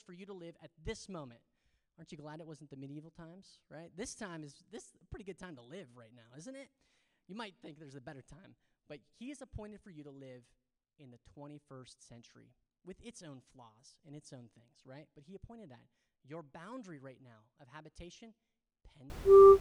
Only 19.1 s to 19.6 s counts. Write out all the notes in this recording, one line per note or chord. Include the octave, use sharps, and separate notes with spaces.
G4